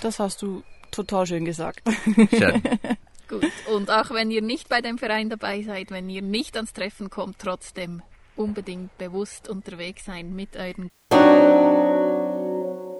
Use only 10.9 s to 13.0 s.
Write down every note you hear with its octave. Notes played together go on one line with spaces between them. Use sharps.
F#3 C4 D4 D#4 F#4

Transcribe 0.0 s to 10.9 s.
Das hast du total schön gesagt. Schön. Gut. Und auch wenn ihr nicht bei dem Verein dabei seid, wenn ihr nicht ans Treffen kommt, trotzdem unbedingt bewusst unterwegs sein mit euren